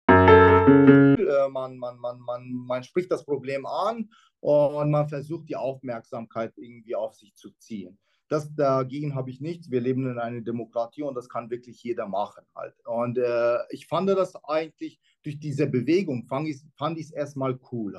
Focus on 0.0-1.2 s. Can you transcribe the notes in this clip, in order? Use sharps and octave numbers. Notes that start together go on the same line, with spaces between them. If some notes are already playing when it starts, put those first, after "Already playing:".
F#2
A4
A4
C#3
C#3